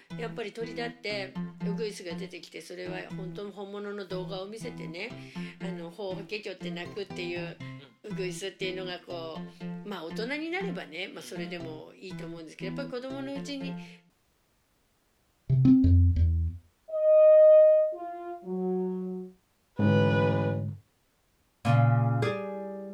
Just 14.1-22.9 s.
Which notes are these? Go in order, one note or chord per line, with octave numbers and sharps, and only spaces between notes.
C3
C4
F2
E2
D#5
F4
F#3
A1 G#2 D3 B4
A#2 C#3
G3 G#4